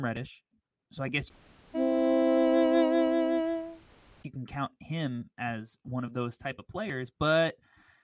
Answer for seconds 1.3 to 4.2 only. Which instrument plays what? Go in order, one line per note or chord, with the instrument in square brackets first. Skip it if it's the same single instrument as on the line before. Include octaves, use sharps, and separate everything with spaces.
[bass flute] C4 [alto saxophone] E4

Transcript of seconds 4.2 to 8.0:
you can count him as one of those type of players. But